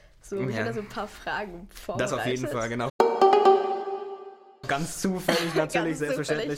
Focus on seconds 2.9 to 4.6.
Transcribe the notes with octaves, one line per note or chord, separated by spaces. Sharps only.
A#4
G4
G#4
G4